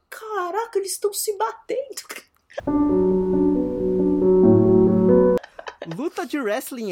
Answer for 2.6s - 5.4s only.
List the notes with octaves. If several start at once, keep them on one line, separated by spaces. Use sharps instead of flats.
D4
F#3
F#3
D4
B3
F#3
D4
F#3
A2
F#3
F#3
B3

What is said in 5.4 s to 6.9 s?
Luta de wrestling